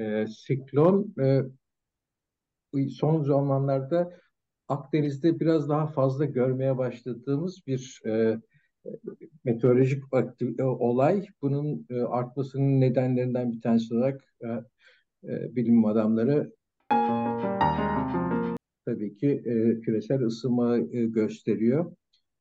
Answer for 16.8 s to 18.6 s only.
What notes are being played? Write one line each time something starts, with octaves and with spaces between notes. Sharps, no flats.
A#3 G#5
A#2
A#3
G3
D#2 A#5
G#3
C3
F3
A#3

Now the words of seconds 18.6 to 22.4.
tabii ki küresel ısınma gösteriyor.